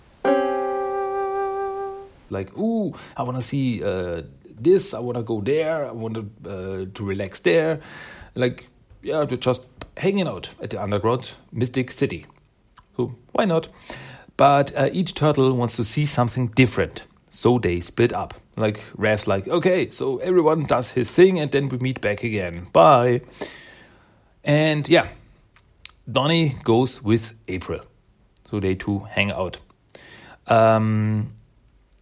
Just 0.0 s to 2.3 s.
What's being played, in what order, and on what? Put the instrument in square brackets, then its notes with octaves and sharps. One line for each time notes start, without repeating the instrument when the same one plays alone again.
[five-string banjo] C4 C#4 [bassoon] G4